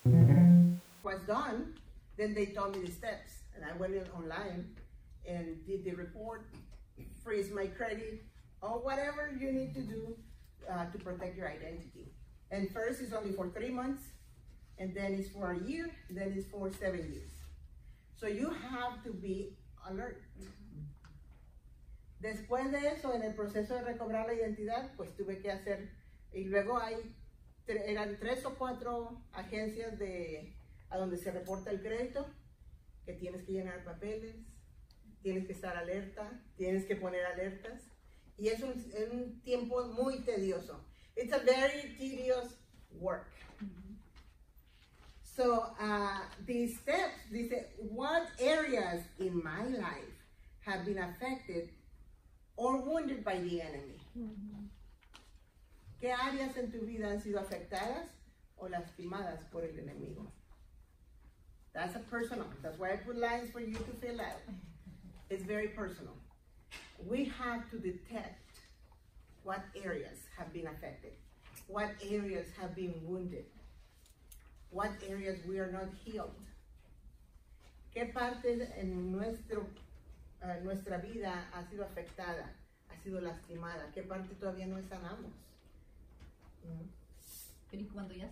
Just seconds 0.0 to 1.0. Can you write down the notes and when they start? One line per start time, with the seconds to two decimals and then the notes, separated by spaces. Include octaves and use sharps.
0.05 B2
0.13 E3
0.21 A#2
0.28 C#3
0.36 F3